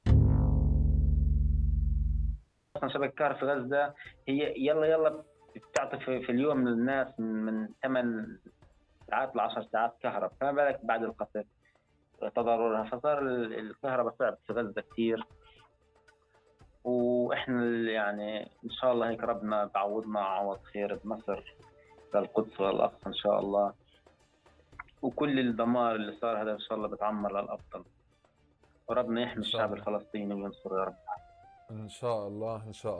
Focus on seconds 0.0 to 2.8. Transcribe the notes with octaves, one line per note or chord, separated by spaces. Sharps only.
G#1 D2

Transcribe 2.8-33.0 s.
أصلا شبكة الكهرباء في غزة هي يلا يلا بتعطي في, في اليوم للناس من 8 ساعات ل 10 ساعات كهرباء. فما بالك بعد القصف تضررها. فصار الكهرباء صعب في غزة كثير وإحنا يعني إن شاء الله هيك ربنا بعوضنا عوض خير بمصر للقدس والاقصى إن شاء الله. وكل الدمار اللي صار هذا إن شاء الله بتعمر للافضل وربنا يحمي الشعب الفلسطيني وينصر يا رب. إن شاء الله إن شاء